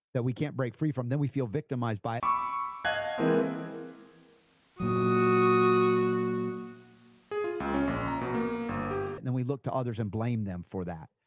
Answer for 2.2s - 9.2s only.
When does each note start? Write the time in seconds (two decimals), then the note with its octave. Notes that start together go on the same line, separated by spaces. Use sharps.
2.23 B5 C#6 D6 E6
2.85 D#5 F5 F#5 A5 F#6 G#6
3.18 E3 G#3 A#3 C4
4.80 A#2 F#3 F#4 D#6
7.31 G#4
7.44 F4
7.60 C#2
7.74 C#4
7.87 A#1
8.08 A#5
8.21 B2
8.35 A#3
8.69 G1
8.91 G4